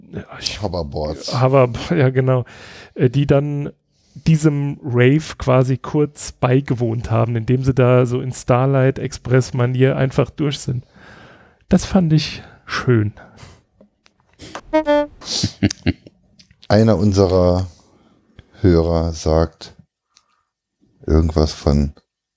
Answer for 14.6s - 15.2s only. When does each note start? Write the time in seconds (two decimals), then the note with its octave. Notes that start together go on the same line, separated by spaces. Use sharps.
14.74 D#4
14.87 D4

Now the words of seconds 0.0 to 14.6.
ich, Hoverboards. Hover, ja, genau. Äh, die dann diesem Rave quasi kurz beigewohnt haben, indem sie da so in Starlight Express Manier einfach durch sind. Das fand ich schön.